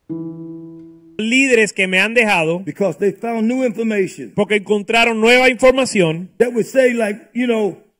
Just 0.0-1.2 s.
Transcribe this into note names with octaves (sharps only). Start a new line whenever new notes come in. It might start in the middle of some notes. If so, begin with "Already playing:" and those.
E3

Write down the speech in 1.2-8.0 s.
líderes que me han dejado because they found new information porque encontraron nueva información that would say, like, you know,